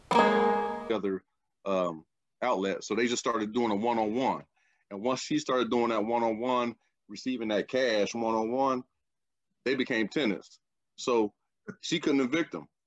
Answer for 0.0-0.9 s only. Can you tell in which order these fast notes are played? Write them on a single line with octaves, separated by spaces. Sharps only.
G3 A#3 G#3